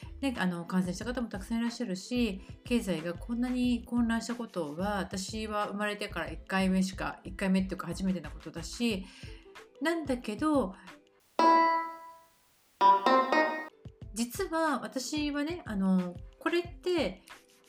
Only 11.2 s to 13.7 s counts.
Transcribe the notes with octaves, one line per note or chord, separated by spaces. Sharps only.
E4
G3
C4
D#4